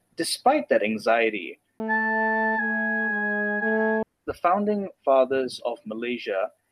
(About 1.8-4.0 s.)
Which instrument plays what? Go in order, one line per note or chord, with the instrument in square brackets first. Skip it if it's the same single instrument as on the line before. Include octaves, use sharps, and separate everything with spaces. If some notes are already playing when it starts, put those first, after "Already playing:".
Already playing: [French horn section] A3
[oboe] A5
[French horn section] A3 [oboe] G#5
[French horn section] G#3
[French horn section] A3 [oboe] G#5
[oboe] G#5